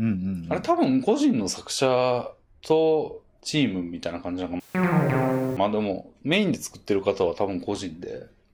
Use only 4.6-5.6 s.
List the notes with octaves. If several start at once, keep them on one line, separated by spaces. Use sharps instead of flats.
F#3
F3
D#3
C#3
C3